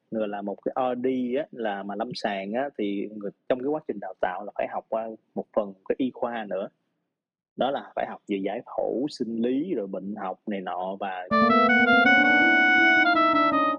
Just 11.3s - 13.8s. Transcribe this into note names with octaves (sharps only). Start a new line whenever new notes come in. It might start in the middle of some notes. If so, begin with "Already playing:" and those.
A3 D5
A#3
B3 E5
A#3 F#5
B3
F5
C4
C#4 F#5
D4
F#5
D#4
E4
E4
D#4
F5
D#4 E5
D4 E5
C#4 D#5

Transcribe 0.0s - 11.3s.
gọi là một cái od á là mà lâm sàng á thì người, trong cái quá trình đào tạo là phải học qua một phần cái y khoa nữa. Đó là phải học về giải phẫu sinh lý rồi bệnh học này nọ và